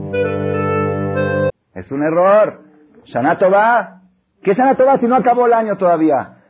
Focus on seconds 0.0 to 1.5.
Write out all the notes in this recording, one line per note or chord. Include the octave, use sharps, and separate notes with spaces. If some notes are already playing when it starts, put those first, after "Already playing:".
Already playing: G2 D3
B4
A4
A4
C5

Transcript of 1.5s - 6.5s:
Es un error. Shana Tova. ¿Qué es Shana Tova si no acabó el año todavía?